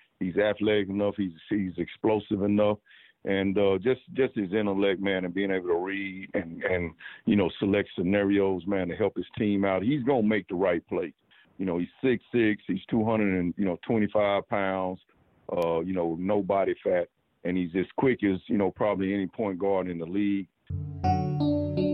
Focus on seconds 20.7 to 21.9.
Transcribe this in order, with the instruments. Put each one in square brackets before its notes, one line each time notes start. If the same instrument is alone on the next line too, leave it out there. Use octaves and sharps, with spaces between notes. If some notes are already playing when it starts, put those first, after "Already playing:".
Already playing: [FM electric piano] F#2 D3
F#2 D3 F#3 F#4
D4
F#3 D4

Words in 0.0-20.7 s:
He's athletic enough, he's he's explosive enough, and uh, just just his intellect, man, and being able to read and and you know select scenarios, man, to help his team out. He's gonna make the right play. You know, he's six six, he's two hundred and you know twenty five pounds uh, you know, no body fat, and he's as quick as you know probably any point guard in the league.